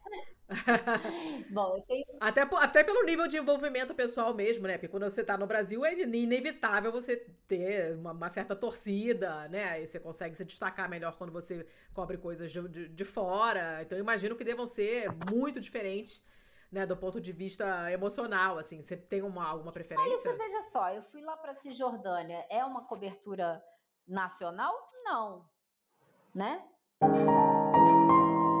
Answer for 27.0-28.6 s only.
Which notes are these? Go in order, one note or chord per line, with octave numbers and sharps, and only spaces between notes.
D#3 G#3 C#4 G5
A#5
A5
E3 G#3 C#4 E4 A#5
C6